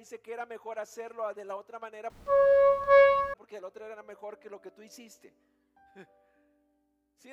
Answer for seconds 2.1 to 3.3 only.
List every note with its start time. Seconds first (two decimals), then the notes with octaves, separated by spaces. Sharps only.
2.29 C#5
2.86 C#5